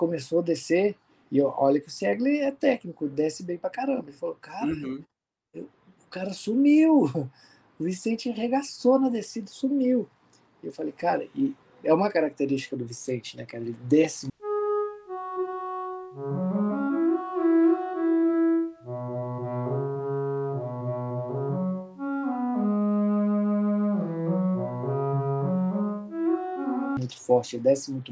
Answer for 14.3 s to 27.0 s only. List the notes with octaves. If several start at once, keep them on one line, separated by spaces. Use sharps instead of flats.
G#4
G#4
F#4
F#4
C#3
F#3
G#3
C#4
E4
F#4
E4
F#4
E4
E4
B2
B2
B2
C#3
C#3
B2
B2
B2
C#3
F#3
C#4
B3
G#3
E3
F#3
B2
C#3
C#3
F#3
G#3
E4
F#4
C#4
B3
C#4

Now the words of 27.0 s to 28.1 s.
muito forte, ele desce muito